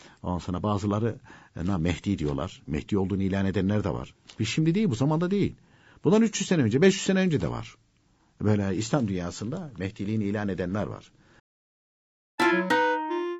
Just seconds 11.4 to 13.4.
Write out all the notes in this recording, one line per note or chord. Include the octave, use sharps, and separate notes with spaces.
E4 F4 A5
F#3
D#4 B4
F4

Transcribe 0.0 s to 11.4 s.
Ondan sonra bazıları na Mehdi diyorlar. Mehdi olduğunu ilan edenler de var. Bir şimdi değil bu zamanda değil. Bundan 300 sene önce 500 sene önce de var. Böyle İslam dünyasında Mehdiliğini ilan edenler var.